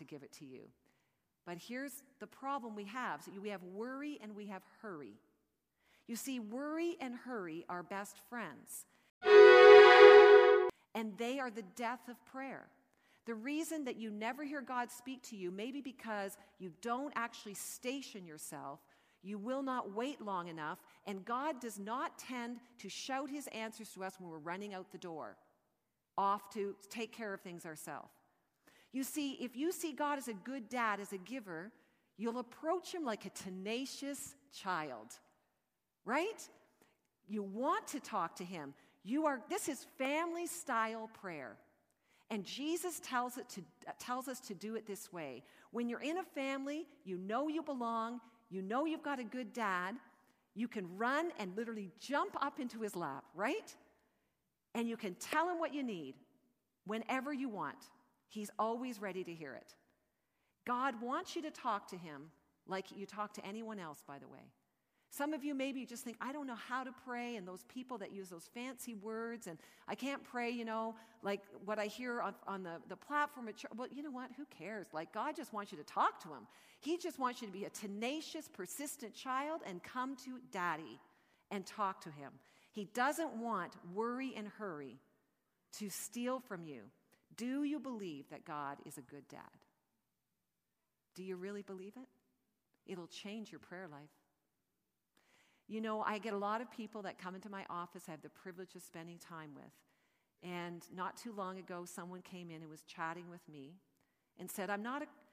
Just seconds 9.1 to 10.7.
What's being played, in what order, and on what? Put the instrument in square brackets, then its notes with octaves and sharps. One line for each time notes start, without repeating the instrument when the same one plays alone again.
[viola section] F#4 G#4 B4